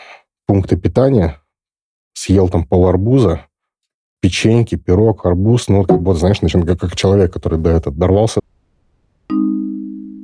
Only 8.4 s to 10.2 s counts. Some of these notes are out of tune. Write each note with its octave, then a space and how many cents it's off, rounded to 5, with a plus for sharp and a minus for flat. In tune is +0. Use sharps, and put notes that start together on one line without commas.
G#3 -45 C4 +0 D#4 +0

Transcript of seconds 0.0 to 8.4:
пункта питания, съел там пол арбуза, печеньки, пирог, арбуз, ну, как бы, знаешь, начинает как, как человек, который до этого дорвался